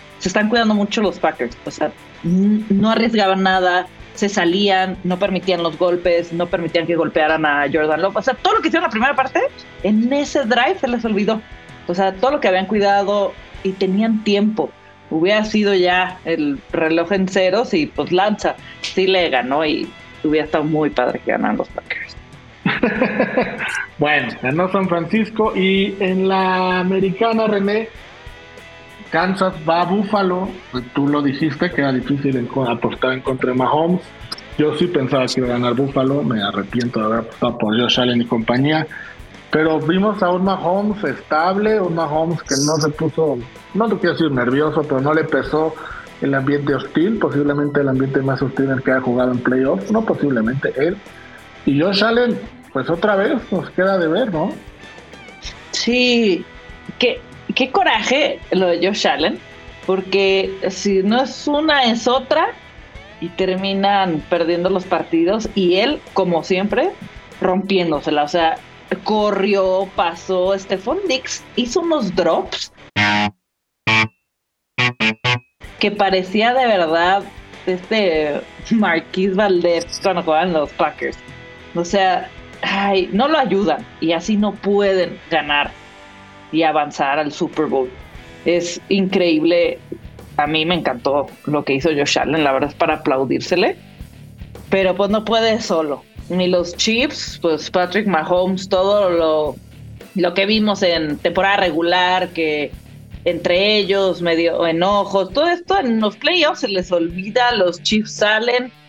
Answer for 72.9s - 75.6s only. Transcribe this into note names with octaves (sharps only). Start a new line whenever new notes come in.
G#2
A2
B2
A2
B2